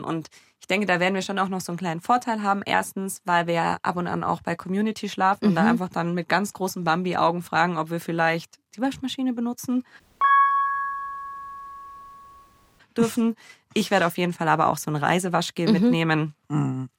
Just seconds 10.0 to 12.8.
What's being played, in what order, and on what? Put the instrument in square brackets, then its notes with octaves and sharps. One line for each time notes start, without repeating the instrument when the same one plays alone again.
[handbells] C#6 G#6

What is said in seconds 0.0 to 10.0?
Und ich denke, da werden wir schon auch noch so einen kleinen Vorteil haben. Erstens, weil wir ja ab und an auch bei Community schlafen und da einfach dann mit ganz großen Bambi-Augen fragen, ob wir vielleicht die Waschmaschine benutzen